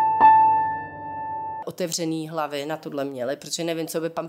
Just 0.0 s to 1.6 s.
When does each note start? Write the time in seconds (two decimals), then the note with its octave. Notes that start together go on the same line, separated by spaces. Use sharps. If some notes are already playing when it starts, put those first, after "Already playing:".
Already playing: A5
0.21 A5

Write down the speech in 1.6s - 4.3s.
otevřený hlavy na tohle měli, protože nevím, co by pan